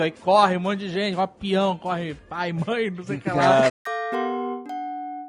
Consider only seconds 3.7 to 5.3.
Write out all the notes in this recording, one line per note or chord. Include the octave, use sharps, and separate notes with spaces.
A4 F5 D6 G6 A#6
B3 G4 A#4 F#5 C6
D4 F#5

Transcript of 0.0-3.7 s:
Aí corre um monte de gente, vai peão, corre pai, mãe, não sei o que lá.